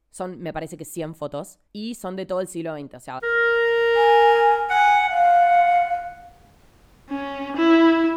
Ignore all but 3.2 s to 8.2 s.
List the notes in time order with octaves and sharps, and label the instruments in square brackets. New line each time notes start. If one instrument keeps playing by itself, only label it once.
[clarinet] A#4
[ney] G#5
[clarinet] F#5 [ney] G#5
[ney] F5 [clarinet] F#5
[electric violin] C#4
E4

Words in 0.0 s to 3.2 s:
Son, me parece que 100 fotos, y son de todo el siglo XX, o sea,